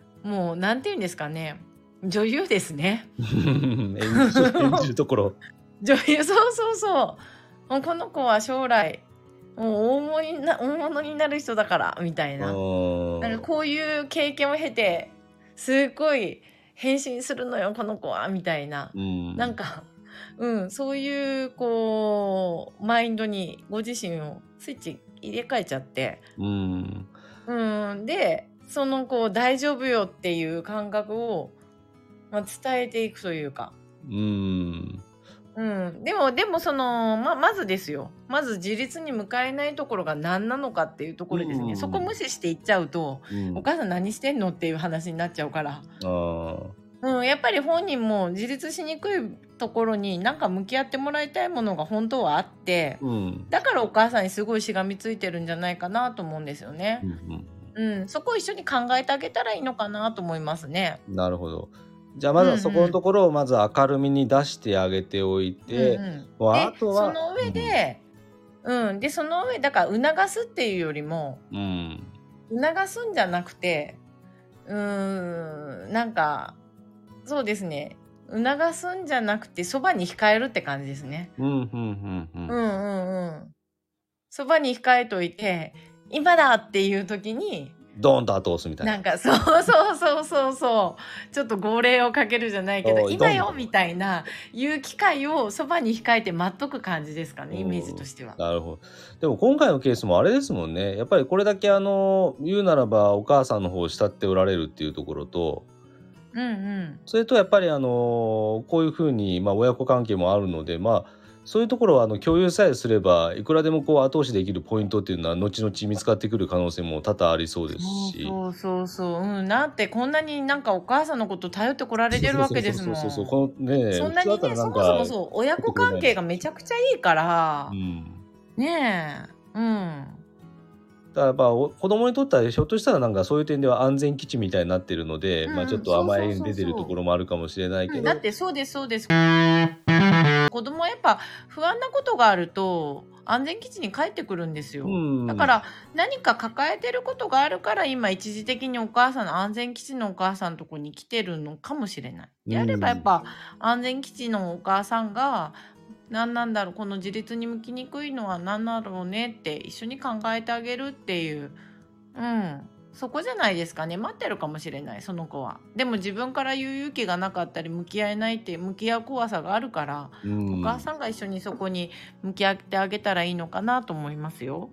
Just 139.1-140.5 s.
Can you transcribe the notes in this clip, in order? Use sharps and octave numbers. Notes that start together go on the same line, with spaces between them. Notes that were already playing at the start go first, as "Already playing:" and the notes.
Already playing: E3
E3
G3
E3
D3